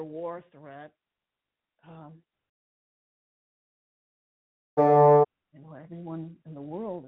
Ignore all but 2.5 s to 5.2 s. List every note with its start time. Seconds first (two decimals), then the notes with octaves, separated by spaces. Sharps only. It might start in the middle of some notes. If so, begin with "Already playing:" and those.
4.77 D3